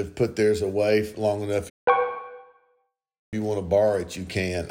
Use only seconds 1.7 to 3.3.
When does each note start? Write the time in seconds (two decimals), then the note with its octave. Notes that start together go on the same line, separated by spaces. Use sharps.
1.87 B4 G5 C#6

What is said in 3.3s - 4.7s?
You want to borrow it, you can.